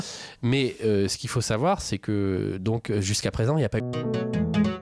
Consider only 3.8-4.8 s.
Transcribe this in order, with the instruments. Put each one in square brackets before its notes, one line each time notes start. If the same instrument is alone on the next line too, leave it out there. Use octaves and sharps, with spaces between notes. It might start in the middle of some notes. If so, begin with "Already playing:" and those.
Already playing: [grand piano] B2
[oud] D#3
[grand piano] A3
[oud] F#3
[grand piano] E2 [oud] G#3
[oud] G#3
F#3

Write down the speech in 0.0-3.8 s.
Mais euh, ce qu'il faut savoir, c'est que donc jusqu'à présent, il n'y a pas